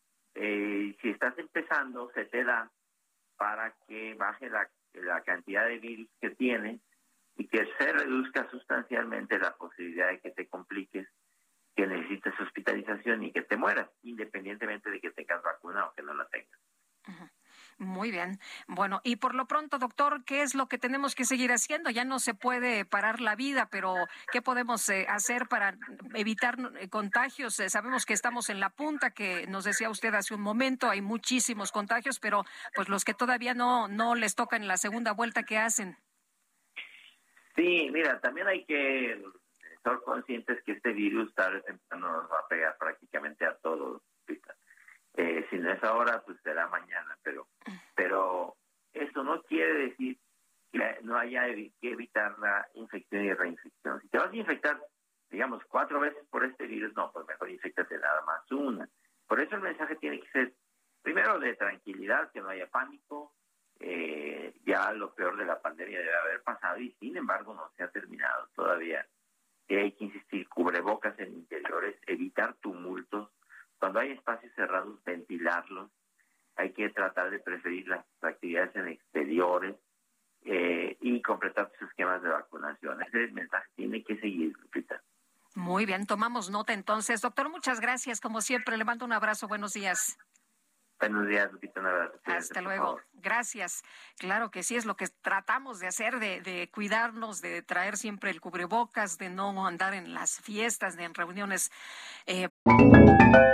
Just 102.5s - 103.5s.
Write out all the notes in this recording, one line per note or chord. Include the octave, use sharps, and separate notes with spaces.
A#2 A5 B5 C#7
A1 C#3 B3 E7
E1 E2 A2 C#3 E4 G#6
G5
C2 A#2 A5 A6 D7 D#7
C5 E5 G5 F#6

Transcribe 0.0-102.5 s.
eh, si estás empezando, se te da para que baje la, la cantidad de virus que tienes y que se reduzca sustancialmente la posibilidad de que te compliques que necesites hospitalización y que te mueras, independientemente de que tengas vacuna o que no la tengas. Muy bien. Bueno, y por lo pronto, doctor, ¿qué es lo que tenemos que seguir haciendo? Ya no se puede parar la vida, pero ¿qué podemos eh, hacer para evitar eh, contagios? Eh, sabemos que estamos en la punta, que nos decía usted hace un momento, hay muchísimos contagios, pero pues los que todavía no, no les tocan en la segunda vuelta, ¿qué hacen? Sí, mira, también hay que ser conscientes que este virus tarde o temprano nos va a pegar prácticamente a todos. Eh, si no es ahora, pues será mañana, pero, pero eso no quiere decir que no haya que evitar la infección y reinfección. Si te vas a infectar, digamos, cuatro veces por este virus, no, pues mejor infectate nada más una. Por eso el mensaje tiene que ser, primero, de tranquilidad, que no haya pánico, eh, ya lo peor de la pandemia debe haber pasado y sin embargo no se ha terminado todavía hay que insistir, cubrebocas en interiores, evitar tumultos, cuando hay espacios cerrados, ventilarlos, hay que tratar de preferir las actividades en exteriores eh, y completar sus esquemas de vacunación. Ese mensaje tiene que seguir, Lupita. Muy bien, tomamos nota entonces. Doctor, muchas gracias. Como siempre, le mando un abrazo. Buenos días. Buenos días, Lupita. Abrazo. Hasta luego. Gracias. Claro que sí, es lo que tratamos de hacer, de, de, cuidarnos, de traer siempre el cubrebocas, de no andar en las fiestas, de en reuniones eh,